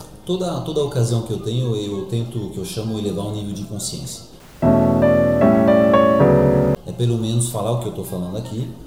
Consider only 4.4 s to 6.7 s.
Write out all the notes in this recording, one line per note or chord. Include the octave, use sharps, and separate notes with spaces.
E2 B2 A3 C#4 E5
D5
A2 G3 C#4 E5
D5
C#5
D2 C#3 F#3 B3 D5